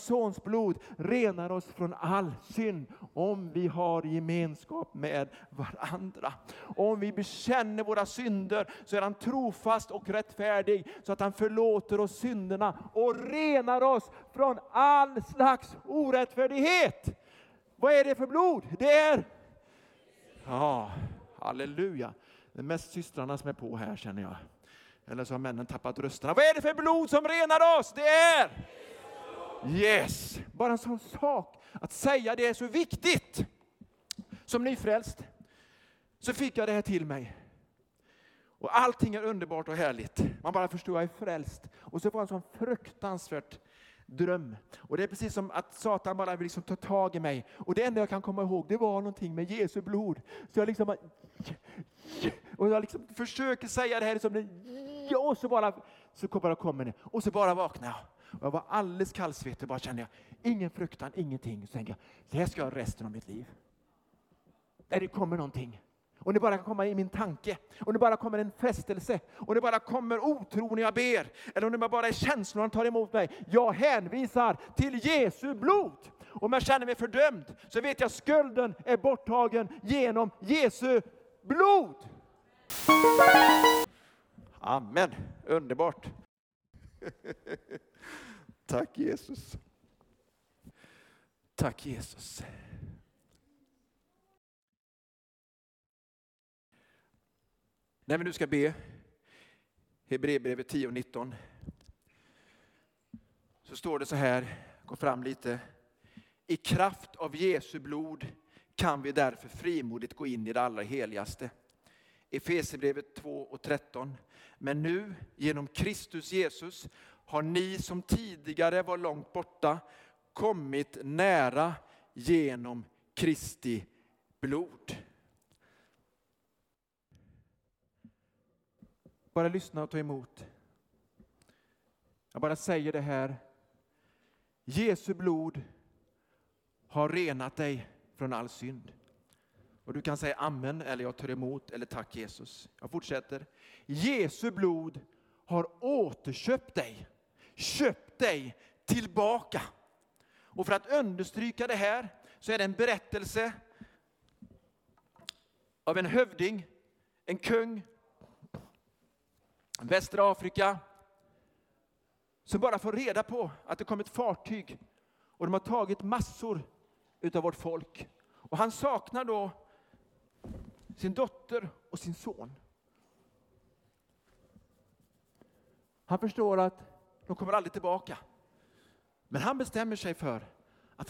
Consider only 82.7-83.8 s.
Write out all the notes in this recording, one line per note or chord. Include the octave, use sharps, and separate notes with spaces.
D#4 C#6
A#4
C#5 F5
F#5
D#4 G#5
A#5
D#4 B5
A#4 B5